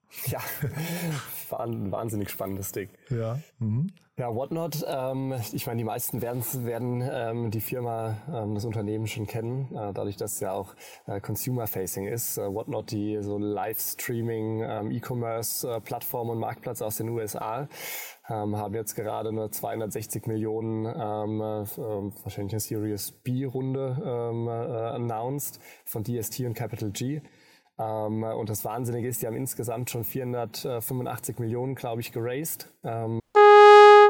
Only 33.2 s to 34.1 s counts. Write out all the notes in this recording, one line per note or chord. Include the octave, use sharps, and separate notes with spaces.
G#4